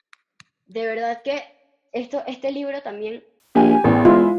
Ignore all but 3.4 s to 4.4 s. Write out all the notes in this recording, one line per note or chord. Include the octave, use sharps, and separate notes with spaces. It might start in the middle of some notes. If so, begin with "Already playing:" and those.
A#1 G4 G#5
A1 E2
G#3 E4 F4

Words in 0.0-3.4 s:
De verdad que esto, este libro también